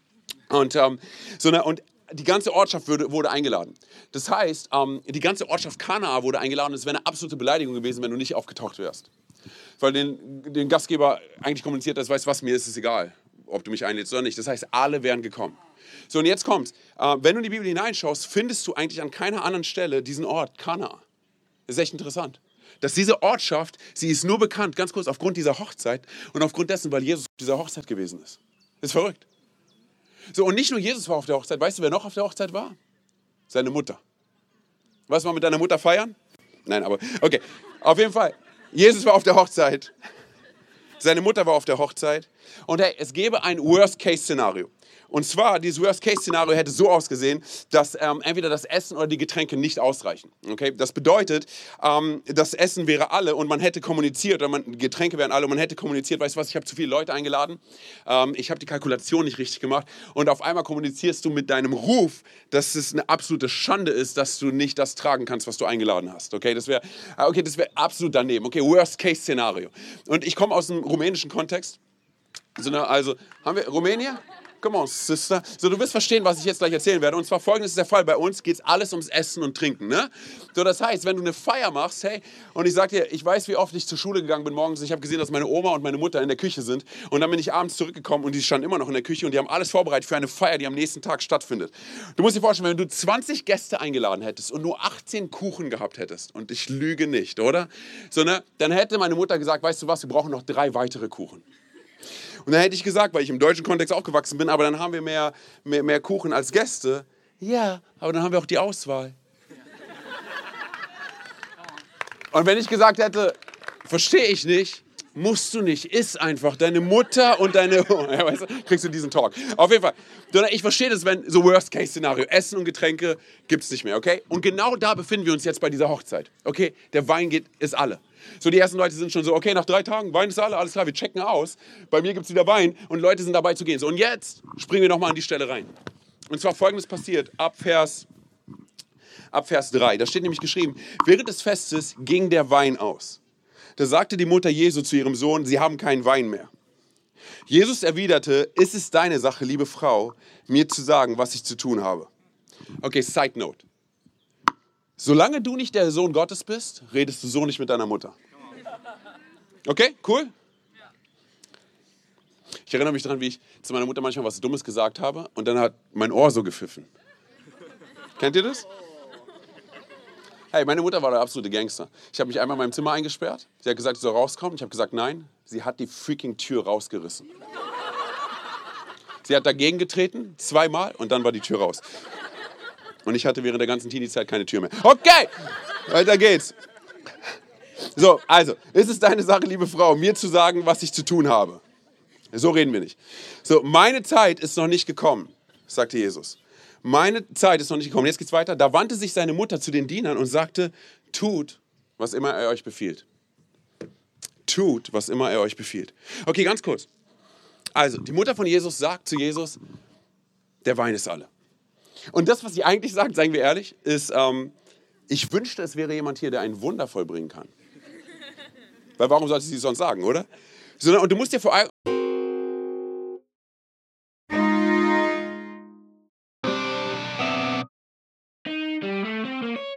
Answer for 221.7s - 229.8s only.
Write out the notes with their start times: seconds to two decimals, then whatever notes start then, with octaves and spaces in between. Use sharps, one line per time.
221.86 C4 F#4 G#4 A#4 C5
224.32 G#3 D#4 F4
226.44 B1 G3 C4 D4
227.19 B3 C4 E5 D#6
228.47 D#4
228.82 G3
229.04 A3
229.25 C4
229.42 A#3
229.56 C#5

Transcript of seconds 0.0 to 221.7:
Und, ähm, so eine, und die ganze Ortschaft wurde, wurde eingeladen. Das heißt, ähm, die ganze Ortschaft Kanaa wurde eingeladen. Es wäre eine absolute Beleidigung gewesen, wenn du nicht aufgetaucht wärst. Weil den, den Gastgeber eigentlich kommuniziert hat, weißt was, mir ist es egal, ob du mich einlädst oder nicht. Das heißt, alle wären gekommen. So, und jetzt kommt's. Äh, wenn du in die Bibel hineinschaust, findest du eigentlich an keiner anderen Stelle diesen Ort, Kana. Das ist echt interessant. Dass diese Ortschaft, sie ist nur bekannt, ganz kurz, aufgrund dieser Hochzeit und aufgrund dessen, weil Jesus auf dieser Hochzeit gewesen ist. Das ist verrückt. So, und nicht nur Jesus war auf der Hochzeit. Weißt du, wer noch auf der Hochzeit war? Seine Mutter. Was mal mit deiner Mutter feiern? Nein, aber okay. Auf jeden Fall. Jesus war auf der Hochzeit. Seine Mutter war auf der Hochzeit. Und hey, es gäbe ein Worst-Case-Szenario. Und zwar, dieses Worst-Case-Szenario hätte so ausgesehen, dass ähm, entweder das Essen oder die Getränke nicht ausreichen. Okay? Das bedeutet, ähm, das Essen wäre alle und man hätte kommuniziert, oder man, Getränke wären alle und man hätte kommuniziert, weißt du was, ich habe zu viele Leute eingeladen, ähm, ich habe die Kalkulation nicht richtig gemacht und auf einmal kommunizierst du mit deinem Ruf, dass es eine absolute Schande ist, dass du nicht das tragen kannst, was du eingeladen hast. Okay, das wäre äh, okay, das absolut daneben. Okay, Worst-Case-Szenario. Und ich komme aus einem rumänischen Kontext. Also, also haben wir Rumänien? Come on, Sister. So, du wirst verstehen, was ich jetzt gleich erzählen werde. Und zwar folgendes ist der Fall. Bei uns geht es alles ums Essen und Trinken. Ne? So, das heißt, wenn du eine Feier machst, hey, und ich sag dir, ich weiß, wie oft ich zur Schule gegangen bin morgens. Ich habe gesehen, dass meine Oma und meine Mutter in der Küche sind. Und dann bin ich abends zurückgekommen und die standen immer noch in der Küche und die haben alles vorbereitet für eine Feier, die am nächsten Tag stattfindet. Du musst dir vorstellen, wenn du 20 Gäste eingeladen hättest und nur 18 Kuchen gehabt hättest, und ich lüge nicht, oder? So, ne? Dann hätte meine Mutter gesagt, weißt du was, wir brauchen noch drei weitere Kuchen. Und dann hätte ich gesagt, weil ich im deutschen Kontext aufgewachsen bin, aber dann haben wir mehr, mehr, mehr Kuchen als Gäste. Ja, aber dann haben wir auch die Auswahl. Und wenn ich gesagt hätte, verstehe ich nicht, musst du nicht, iss einfach. Deine Mutter und deine, ja, weißt du, kriegst du diesen Talk. Auf jeden Fall. Ich verstehe das, wenn so Worst-Case-Szenario, Essen und Getränke gibt es nicht mehr, okay? Und genau da befinden wir uns jetzt bei dieser Hochzeit, okay? Der Wein geht, ist alle. So, die ersten Leute sind schon so, okay, nach drei Tagen, Wein ist alle, alles klar, wir checken aus. Bei mir gibt es wieder Wein und Leute sind dabei zu gehen. So, und jetzt springen wir nochmal an die Stelle rein. Und zwar folgendes passiert, ab Vers, ab Vers 3. Da steht nämlich geschrieben, während des Festes ging der Wein aus. Da sagte die Mutter Jesu zu ihrem Sohn, sie haben keinen Wein mehr. Jesus erwiderte, ist es deine Sache, liebe Frau, mir zu sagen, was ich zu tun habe. Okay, Side Note. Solange du nicht der Sohn Gottes bist, redest du so nicht mit deiner Mutter. Okay, cool? Ich erinnere mich daran, wie ich zu meiner Mutter manchmal was Dummes gesagt habe und dann hat mein Ohr so gepfiffen. Kennt ihr das? Hey, meine Mutter war der absolute Gangster. Ich habe mich einmal in meinem Zimmer eingesperrt. Sie hat gesagt, ich soll rauskommen. Ich habe gesagt, nein. Sie hat die freaking Tür rausgerissen. Sie hat dagegen getreten, zweimal, und dann war die Tür raus. Und ich hatte während der ganzen Teenie-Zeit keine Tür mehr. Okay, weiter geht's. So, also, ist es deine Sache, liebe Frau, mir zu sagen, was ich zu tun habe? So reden wir nicht. So, meine Zeit ist noch nicht gekommen, sagte Jesus. Meine Zeit ist noch nicht gekommen. Jetzt geht's weiter. Da wandte sich seine Mutter zu den Dienern und sagte: Tut, was immer er euch befiehlt. Tut, was immer er euch befiehlt. Okay, ganz kurz. Also, die Mutter von Jesus sagt zu Jesus: Der Wein ist alle. Und das, was sie eigentlich sagt, sagen wir ehrlich, ist, ähm, ich wünschte, es wäre jemand hier, der ein Wunder vollbringen kann. Weil warum sollte sie es sonst sagen, oder? Und du musst dir vor